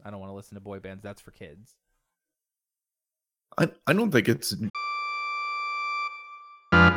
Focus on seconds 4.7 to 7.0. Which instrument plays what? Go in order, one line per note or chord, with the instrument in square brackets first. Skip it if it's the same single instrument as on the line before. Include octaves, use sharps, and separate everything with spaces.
[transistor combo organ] D6
F2 F3 G#3 D4 B4 F6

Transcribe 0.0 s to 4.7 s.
I don't want to listen to boy bands. That's for kids I I don't think it's